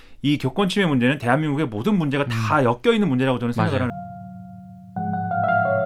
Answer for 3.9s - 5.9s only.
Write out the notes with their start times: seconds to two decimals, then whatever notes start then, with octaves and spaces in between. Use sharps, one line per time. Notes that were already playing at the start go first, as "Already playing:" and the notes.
Already playing: F2 D3 F#3 F5
4.96 G#2 F3 G#3 F#5
5.13 F#5
5.31 F5
5.44 E5
5.48 F5
5.65 C#5